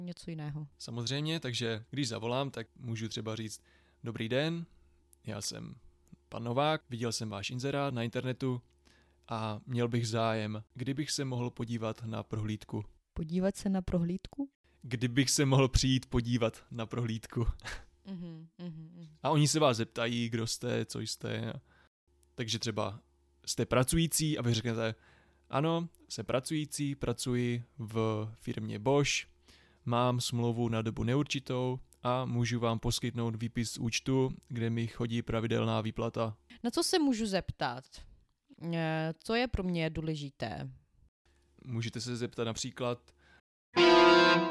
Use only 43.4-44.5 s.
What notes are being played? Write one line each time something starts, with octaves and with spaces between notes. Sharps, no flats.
F3 B3 E4 F4